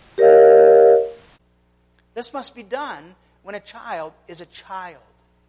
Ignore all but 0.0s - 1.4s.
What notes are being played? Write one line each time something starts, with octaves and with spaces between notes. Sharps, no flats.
G4 A#4 C#5 D#5 F5